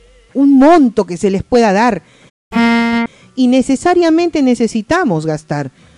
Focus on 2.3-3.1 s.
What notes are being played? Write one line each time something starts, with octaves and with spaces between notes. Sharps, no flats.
A#3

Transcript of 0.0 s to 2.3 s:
un monto que se les pueda dar